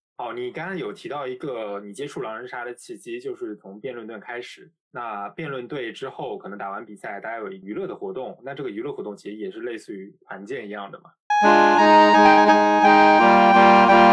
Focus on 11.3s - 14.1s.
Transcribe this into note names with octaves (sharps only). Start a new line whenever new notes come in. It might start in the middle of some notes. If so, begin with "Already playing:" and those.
Already playing: G#5
G#3 D4 F4
G#3 D#4 A#5
G#3 D#4 G#5
G5
G#5
G#3 D#4 G#5
G#3 D#4 G5
G3 A#3 F4
G3 A#3 F4
G3 A#3 F4 G5